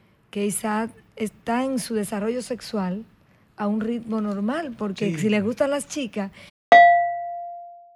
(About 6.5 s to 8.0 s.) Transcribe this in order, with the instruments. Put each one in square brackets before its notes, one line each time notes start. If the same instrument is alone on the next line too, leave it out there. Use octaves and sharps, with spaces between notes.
[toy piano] F5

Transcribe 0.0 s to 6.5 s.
que Isaac está en su desarrollo sexual a un ritmo normal, porque si le gustan las chicas